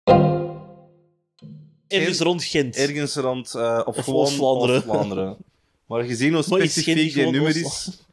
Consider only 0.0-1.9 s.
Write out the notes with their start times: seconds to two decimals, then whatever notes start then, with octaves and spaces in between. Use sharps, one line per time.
0.08 G2 D#3 C4 F4